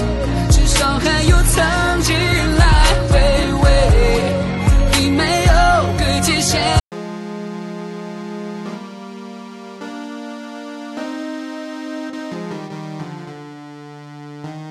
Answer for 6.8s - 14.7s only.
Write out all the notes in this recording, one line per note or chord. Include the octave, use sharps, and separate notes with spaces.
F3 G#3
G3 A#3
A#3 D4
C4 D#4
C4 D#4
F3 G#3
D#3 G3
D#3 G3
D3 F3
D3
D#3